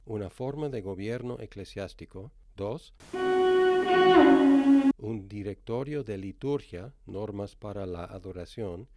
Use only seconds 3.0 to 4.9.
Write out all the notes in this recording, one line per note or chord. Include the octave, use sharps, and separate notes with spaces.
F#4
F#4
C#4